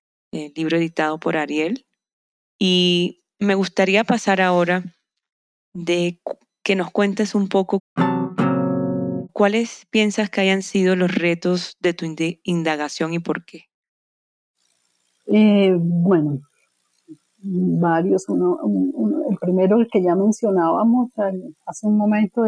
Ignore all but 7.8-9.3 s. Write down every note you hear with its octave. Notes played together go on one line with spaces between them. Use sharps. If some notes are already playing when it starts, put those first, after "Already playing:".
E2 C3 F#3 A5
F#2 A#2 C#3 F3 F#3 C4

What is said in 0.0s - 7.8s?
el libro editado por Ariel. Y me gustaría pasar ahora de que nos cuentes un poco